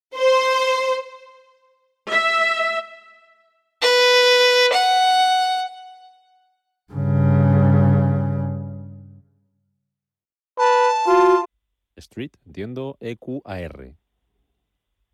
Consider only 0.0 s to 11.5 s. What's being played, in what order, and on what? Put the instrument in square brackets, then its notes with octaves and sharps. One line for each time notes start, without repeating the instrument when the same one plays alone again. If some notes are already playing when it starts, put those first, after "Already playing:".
[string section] C5
[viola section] E5
[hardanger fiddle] B4
F#5
[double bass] G2 C#3
[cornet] B4 [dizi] A5
[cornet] F4 [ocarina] F#4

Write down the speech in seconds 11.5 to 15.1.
Street, entiendo, EQAR?